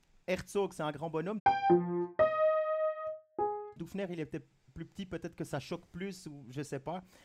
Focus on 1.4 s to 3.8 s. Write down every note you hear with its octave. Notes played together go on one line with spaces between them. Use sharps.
G5
F3
D#5
G#4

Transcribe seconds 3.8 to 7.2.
Dufner, il est peut-être plus petit, peut-être que ça choque plus, ou je sais pas.